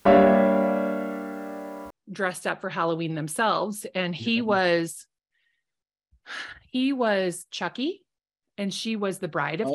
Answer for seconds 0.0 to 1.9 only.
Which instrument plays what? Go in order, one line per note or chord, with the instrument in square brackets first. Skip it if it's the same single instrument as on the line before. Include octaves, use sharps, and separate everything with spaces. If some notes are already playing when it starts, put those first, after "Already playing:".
[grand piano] G3 A#3 D4 C#5 E5 F5